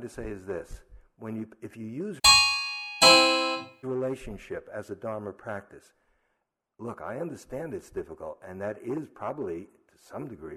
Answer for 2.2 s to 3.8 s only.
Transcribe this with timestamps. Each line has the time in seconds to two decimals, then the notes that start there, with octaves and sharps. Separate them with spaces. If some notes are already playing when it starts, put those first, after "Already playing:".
2.24 G#5 A#5 C#6 D6
3.02 C4 E4 G#5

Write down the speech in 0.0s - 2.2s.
to say is this. When you, if you use